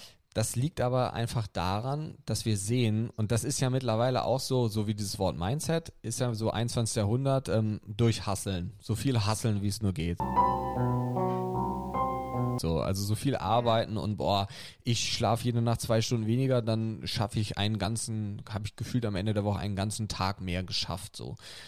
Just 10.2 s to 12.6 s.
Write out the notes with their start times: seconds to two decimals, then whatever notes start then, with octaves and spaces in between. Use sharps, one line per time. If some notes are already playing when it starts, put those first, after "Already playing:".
Already playing: C2 F#3 A5
10.36 C4 B5
10.76 B2
11.16 F#3
11.54 C2
11.94 C4 C6
12.34 B2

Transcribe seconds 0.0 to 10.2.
Das liegt aber einfach daran, dass wir sehen, und das ist ja mittlerweile auch so, so wie dieses Wort Mindset, ist ja so 21. Jahrhundert, ähm, durchhasseln. So viel hasseln, wie es nur geht.